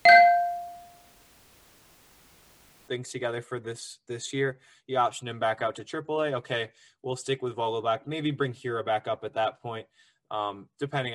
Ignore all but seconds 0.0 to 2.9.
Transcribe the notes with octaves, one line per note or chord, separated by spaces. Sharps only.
F5 G6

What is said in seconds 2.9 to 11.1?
things together for this this year. You option him back out to AAA. Okay, we'll stick with Vogelbach. Maybe bring Hiura back up at that point, um, depending